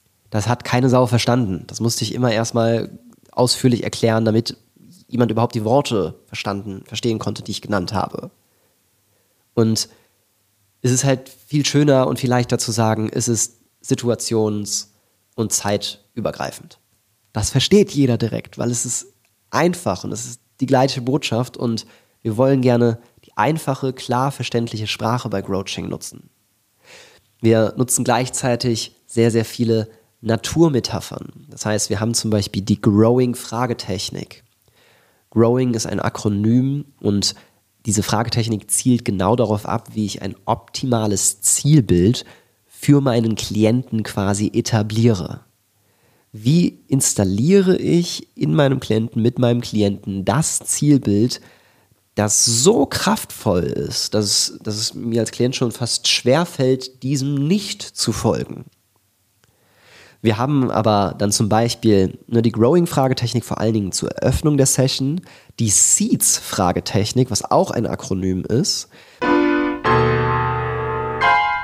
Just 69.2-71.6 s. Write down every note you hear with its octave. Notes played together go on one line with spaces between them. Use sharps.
B3 D4 F4 B4
D#2 B2 A4 C6 G#6
F5 G#5 B5 C6 G6 C7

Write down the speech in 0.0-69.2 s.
Das hat keine Sau verstanden. Das musste ich immer erstmal ausführlich erklären, damit jemand überhaupt die Worte verstanden, verstehen konnte, die ich genannt habe. Und es ist halt viel schöner und viel leichter zu sagen, es ist situations- und zeitübergreifend. Das versteht jeder direkt, weil es ist einfach und es ist die gleiche Botschaft und wir wollen gerne die einfache, klar verständliche Sprache bei Grouching nutzen. Wir nutzen gleichzeitig sehr, sehr viele Naturmetaphern. Das heißt, wir haben zum Beispiel die Growing-Fragetechnik. Growing ist ein Akronym und diese Fragetechnik zielt genau darauf ab, wie ich ein optimales Zielbild für meinen Klienten quasi etabliere. Wie installiere ich in meinem Klienten, mit meinem Klienten das Zielbild, das so kraftvoll ist, dass, dass es mir als Klient schon fast schwer fällt, diesem nicht zu folgen. Wir haben aber dann zum Beispiel nur die Growing-Fragetechnik vor allen Dingen zur Eröffnung der Session, die Seeds-Fragetechnik, was auch ein Akronym ist.